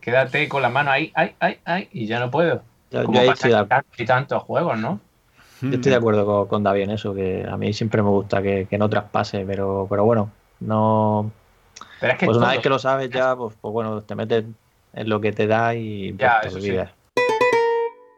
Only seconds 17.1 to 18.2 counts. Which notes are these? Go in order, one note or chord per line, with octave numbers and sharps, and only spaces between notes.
B4
A4
B4
A#4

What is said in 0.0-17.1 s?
Quédate con la mano ahí, ay, ay, ay, y ya no puedo. Yo, Como yo ahí pasa estoy de y tantos juegos, ¿no? yo estoy de acuerdo con, con David en eso, que a mí siempre me gusta que, que no traspase, pero, pero bueno, no. Pero es que Pues una todo- vez que lo sabes ya, pues, pues bueno, te metes en lo que te da y Ya, pues, te eso sí.